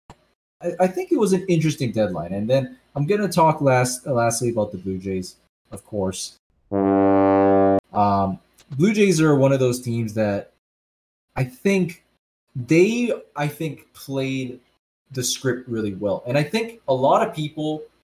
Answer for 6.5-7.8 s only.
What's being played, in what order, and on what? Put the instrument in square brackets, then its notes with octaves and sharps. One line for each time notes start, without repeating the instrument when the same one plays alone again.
[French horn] G2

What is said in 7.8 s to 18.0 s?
Um, Blue Jays are one of those teams that I think they, I think, played the script really well. And I think a lot of people